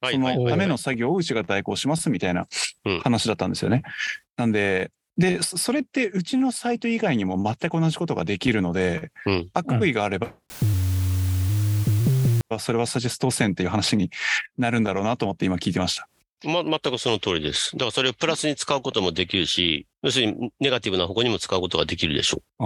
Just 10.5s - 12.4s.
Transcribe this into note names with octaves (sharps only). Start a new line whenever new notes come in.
G#2
F#2
G#2
G#2
A#2
C3
A#2